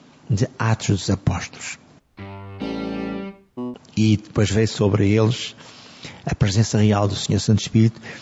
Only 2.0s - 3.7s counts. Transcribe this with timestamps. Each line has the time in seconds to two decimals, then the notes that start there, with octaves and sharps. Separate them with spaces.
2.19 G2
2.61 A1 G3
3.57 B2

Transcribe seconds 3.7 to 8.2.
E depois veio sobre eles a presença real do Senhor Santo Espírito